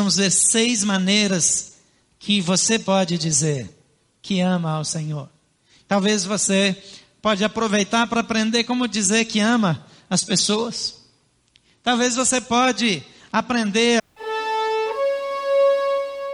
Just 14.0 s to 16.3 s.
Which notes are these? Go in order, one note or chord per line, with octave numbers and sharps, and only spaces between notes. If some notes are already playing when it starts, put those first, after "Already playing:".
A4
C#5